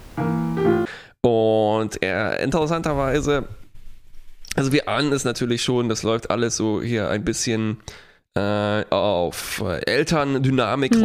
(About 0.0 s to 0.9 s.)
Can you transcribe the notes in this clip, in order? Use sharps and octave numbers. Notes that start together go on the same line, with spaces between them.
E3 A#3
G4
A2 F4